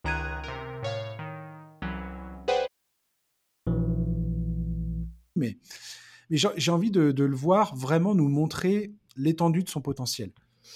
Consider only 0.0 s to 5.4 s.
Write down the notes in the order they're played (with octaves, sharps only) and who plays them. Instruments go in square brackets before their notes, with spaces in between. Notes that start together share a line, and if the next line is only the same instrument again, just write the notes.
[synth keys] C#2 D#3 A#5 F#6 G#6 D#7
C3 A#4
A2 C#5 F5
D#3
C2 E3 F#3 C#4
G#4 B4 C5 D5 F#5 G5
[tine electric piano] A#1 E3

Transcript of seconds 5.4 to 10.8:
mais, mais j'ai envie de le voir vraiment nous montrer l'étendue de son potentiel.